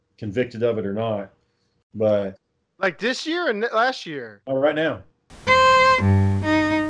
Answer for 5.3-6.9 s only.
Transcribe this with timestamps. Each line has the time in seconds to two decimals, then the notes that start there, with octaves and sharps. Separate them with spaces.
5.47 C5
6.02 G2
6.45 D#4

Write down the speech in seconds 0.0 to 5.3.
convicted of it or not. But Like this year and last year. oh, right now,